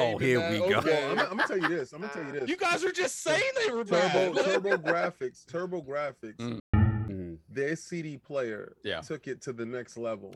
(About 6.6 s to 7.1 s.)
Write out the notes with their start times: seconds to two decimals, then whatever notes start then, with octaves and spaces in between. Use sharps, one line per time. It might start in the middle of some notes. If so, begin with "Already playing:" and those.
6.74 G#2
6.78 A2